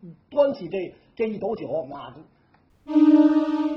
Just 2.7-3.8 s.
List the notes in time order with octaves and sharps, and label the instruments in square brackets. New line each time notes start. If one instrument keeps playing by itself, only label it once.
[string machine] D4 D#4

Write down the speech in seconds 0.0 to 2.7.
端起这这一斗酒，那